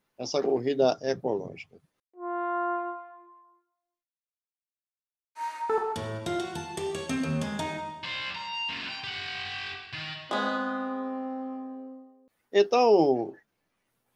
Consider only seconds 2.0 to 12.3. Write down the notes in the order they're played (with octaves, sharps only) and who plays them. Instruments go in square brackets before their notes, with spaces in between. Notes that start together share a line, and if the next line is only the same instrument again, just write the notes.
[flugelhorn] F4
[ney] A#5
[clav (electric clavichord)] A4 [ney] A5
[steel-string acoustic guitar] A2
F4
F#4
A5
G4
C#5
C4
D#2
G#3
D#4
[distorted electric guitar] G3 C5
A#5
F#2 A#2
G5
G4 F#5
D#3
[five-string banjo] G#3 B3 [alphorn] C4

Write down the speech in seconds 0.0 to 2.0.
Essa corrida ecológica.